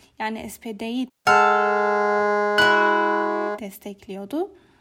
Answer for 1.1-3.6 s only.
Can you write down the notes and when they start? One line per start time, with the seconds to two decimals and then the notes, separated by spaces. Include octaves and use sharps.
1.27 G#3 A4 F#5 F6
2.58 E4 F#4 F#6